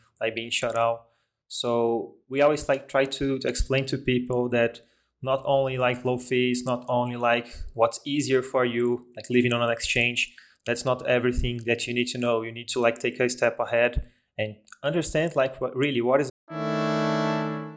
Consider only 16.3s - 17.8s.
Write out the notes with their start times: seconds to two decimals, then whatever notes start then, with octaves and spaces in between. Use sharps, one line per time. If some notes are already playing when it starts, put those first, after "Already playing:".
16.51 D#3 A3 C#4 D4 E4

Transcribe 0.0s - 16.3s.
like being shut out. So we always like try to, to explain to people that not only like low fees, not only like what's easier for you, like living on an exchange. That's not everything that you need to know. You need to like take a step ahead and understand like what really what is